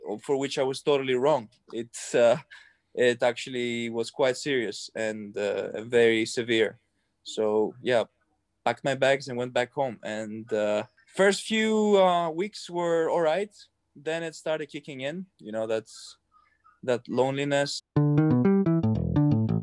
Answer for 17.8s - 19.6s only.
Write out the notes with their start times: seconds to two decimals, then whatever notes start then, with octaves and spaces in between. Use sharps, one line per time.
17.96 D3
18.18 D#3
18.31 B2
18.45 G3
18.66 E3
18.83 A2
18.95 E1
19.16 D3
19.31 A2
19.49 A1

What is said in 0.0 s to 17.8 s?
for which I was totally wrong. It's uh, it actually was quite serious and uh, very severe. So yeah, packed my bags and went back home. And uh, first few uh, weeks were all right. Then it started kicking in. You know that's that loneliness